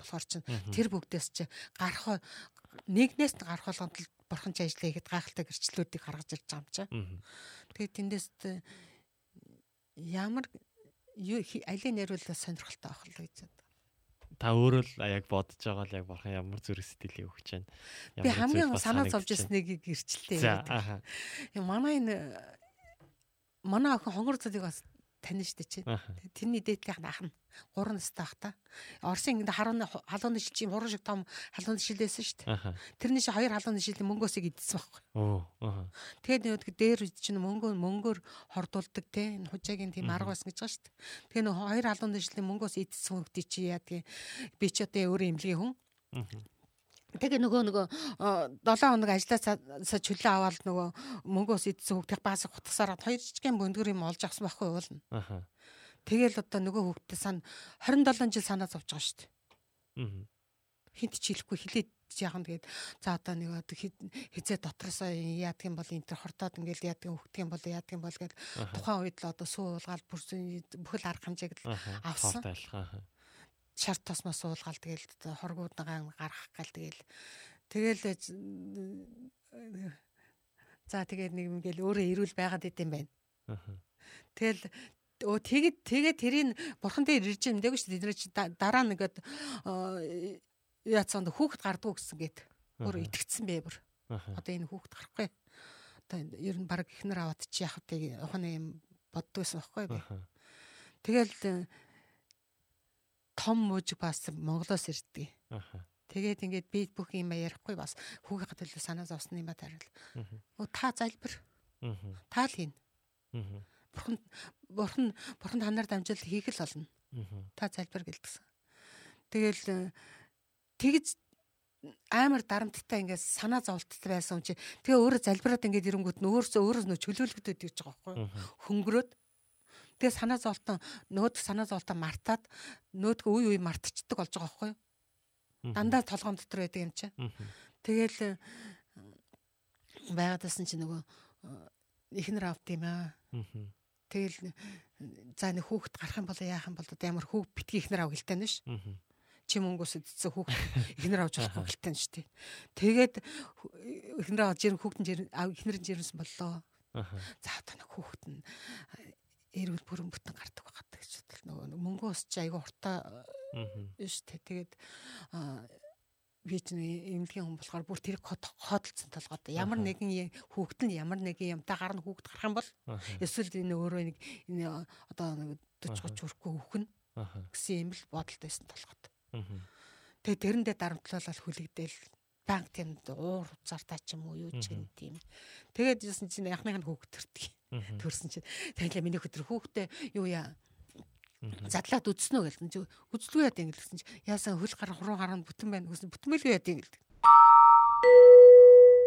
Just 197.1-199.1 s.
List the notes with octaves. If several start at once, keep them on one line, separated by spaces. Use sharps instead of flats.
A#5 D6 E6
B4